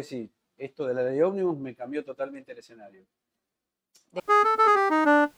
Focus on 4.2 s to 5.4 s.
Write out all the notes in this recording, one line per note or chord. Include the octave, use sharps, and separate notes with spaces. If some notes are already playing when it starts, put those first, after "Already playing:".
G#4
A4
A4
G#4
G4
D#4
D4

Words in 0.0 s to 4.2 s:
sí. Esto de la ley ómnibus me cambió totalmente el escenario. ¿De